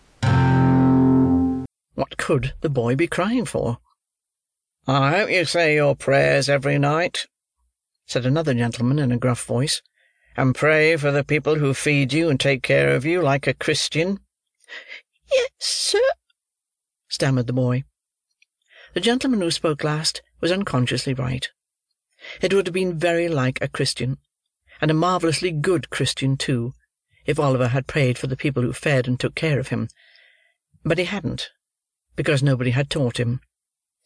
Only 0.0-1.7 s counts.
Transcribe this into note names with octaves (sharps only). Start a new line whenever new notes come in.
F2 C3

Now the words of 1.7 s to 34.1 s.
What could the boy be crying for? "I hope you say your prayers every night," said another gentleman in a gruff voice, "and pray for the people who feed you and take care of you, like a Christian." "Yes, sir," stammered the boy. The gentleman who spoke last was unconsciously right. It would have been very like a Christian, and a marvellously good Christian too, if Oliver had prayed for the people who fed and took care of him. But he hadn't, because nobody had taught him.